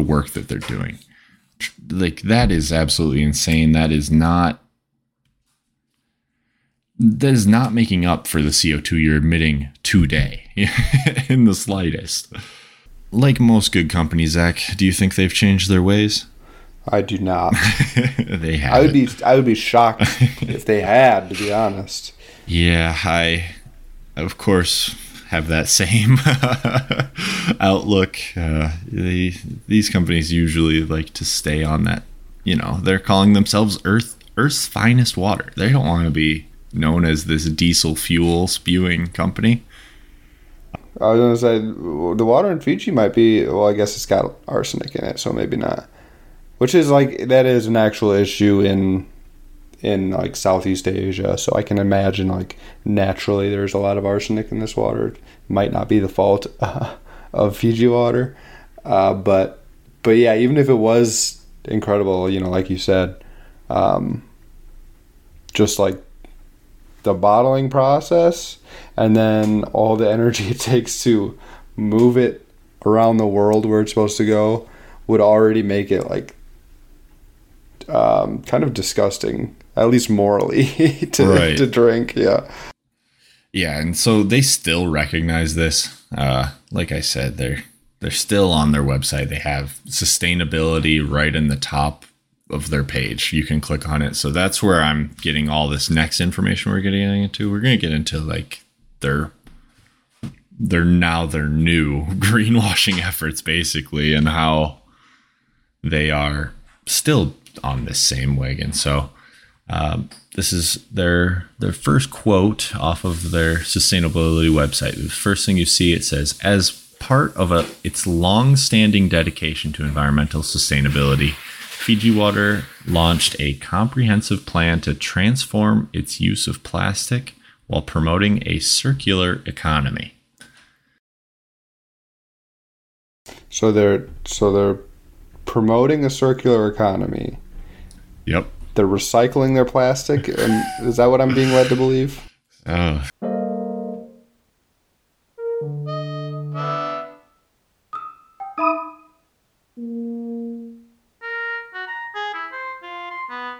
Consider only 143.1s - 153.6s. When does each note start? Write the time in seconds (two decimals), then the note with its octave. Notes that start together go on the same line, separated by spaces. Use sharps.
143.22 G3 A#3 A4 A#4 C5 D#5
145.38 A#4
145.61 D3
145.88 D#5
146.55 B3 D4 E5
147.93 D#6 E6
148.40 G5
148.58 D#4 E5 B5 D#6
149.78 A#3
151.22 A#4
151.74 F#4
151.88 A#5
152.15 G#4
152.34 E4
152.52 C5
152.83 F4
153.11 C6
153.30 B3